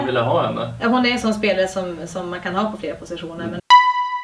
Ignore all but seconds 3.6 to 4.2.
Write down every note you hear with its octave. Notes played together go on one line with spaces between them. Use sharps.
B5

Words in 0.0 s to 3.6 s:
man ville ha henne. Ja, hon är en sån spelare som, som man kan ha på flera positioner Mm.